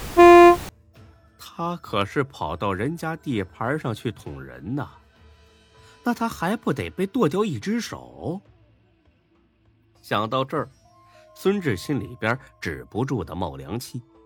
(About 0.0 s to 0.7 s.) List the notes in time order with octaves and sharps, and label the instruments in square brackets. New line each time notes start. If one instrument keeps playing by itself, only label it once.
[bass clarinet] F4